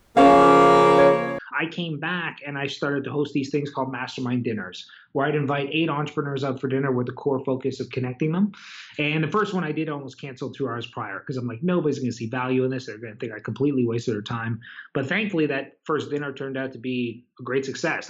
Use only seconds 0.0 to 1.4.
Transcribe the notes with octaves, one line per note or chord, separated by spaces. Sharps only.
C#3 F3 A#3 C#4 C5 F5
C#5